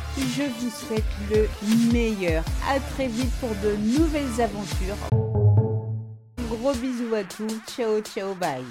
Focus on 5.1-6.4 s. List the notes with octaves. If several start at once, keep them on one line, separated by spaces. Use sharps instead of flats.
A2
G#2
A2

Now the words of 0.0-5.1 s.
je vous souhaite le meilleur. À très vite pour de nouvelles aventures.